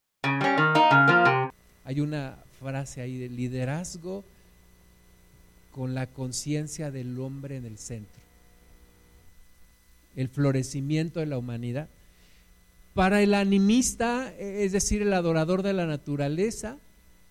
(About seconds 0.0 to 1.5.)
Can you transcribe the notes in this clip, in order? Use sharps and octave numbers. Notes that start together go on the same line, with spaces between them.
C#3
G3 C#4
D#3
A#3 D#4
C#3
F3 A#3
C3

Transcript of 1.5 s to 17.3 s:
Hay una frase ahí de liderazgo con la conciencia del hombre en el centro. El florecimiento de la humanidad. Para el animista, es decir, el adorador de la naturaleza,